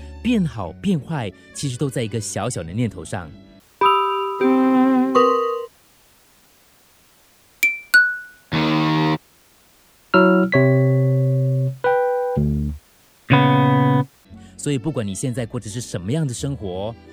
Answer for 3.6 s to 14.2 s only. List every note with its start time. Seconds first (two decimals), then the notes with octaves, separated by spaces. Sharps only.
3.81 G4 B5 D#6 E6 F7
4.41 C4 G4
5.15 A#4 B4 C6 C#6 D#6
7.63 D7
7.94 F#6
8.53 D#2 D#3
10.14 F#3 E4 E6 F6
10.52 C3 C#5 B6
11.84 B4 G5
12.37 D2
13.30 A#2 C#3 B3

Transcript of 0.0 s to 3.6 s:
变好变坏，其实都在一个小小的念头上。